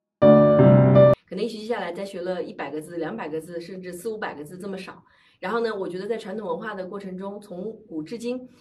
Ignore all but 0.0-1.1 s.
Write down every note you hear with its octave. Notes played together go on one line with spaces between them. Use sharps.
D2 D5
C3
G3
D5